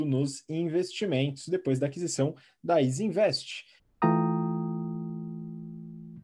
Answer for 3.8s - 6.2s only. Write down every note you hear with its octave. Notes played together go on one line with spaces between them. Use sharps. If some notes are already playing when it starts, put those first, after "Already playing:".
E3 A3 F4 G5 A#5 D#6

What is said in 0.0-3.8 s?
nos investimentos depois da aquisição da Easy Invest.